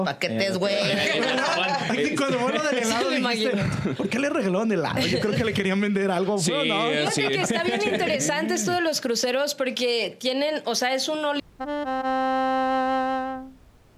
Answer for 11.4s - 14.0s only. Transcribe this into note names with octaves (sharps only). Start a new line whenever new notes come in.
C4
D4
C4
C4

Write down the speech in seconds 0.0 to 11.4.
Paquetes, güey. Y Cuando fue lo del helado Sí, me dijiste, imagino. ¿por qué le regalaron helado? Yo creo que le querían vender algo. Sí, no. es- Fíjate Sí. que está bien interesante esto de los cruceros porque tienen, o sea, es un all